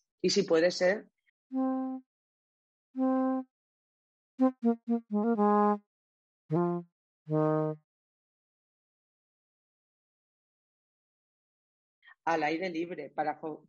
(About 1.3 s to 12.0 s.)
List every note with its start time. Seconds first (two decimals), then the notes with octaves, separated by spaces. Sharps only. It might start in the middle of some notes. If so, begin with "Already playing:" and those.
1.52 C4
2.96 C4
4.39 C4
4.63 A#3
4.88 A#3
5.11 G#3
5.24 A#3
5.37 G#3
6.50 D#3
6.56 F3
7.28 D#3